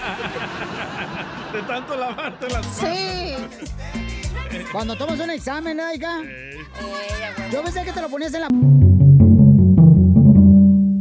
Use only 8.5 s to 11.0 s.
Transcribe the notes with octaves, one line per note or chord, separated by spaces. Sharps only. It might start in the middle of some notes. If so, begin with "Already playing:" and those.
Already playing: B3
C#3
F#2
C#3
F#2 A3
C#3 G#3
F#2 F#3
C#3 E3
F2 F#3
C#3 A3
G#3
F2 G3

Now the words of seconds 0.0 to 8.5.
De tanto lavarte las manos. Sí. Cuando tomas un examen, ¿eh, hija? Yo pensé que te lo ponías en la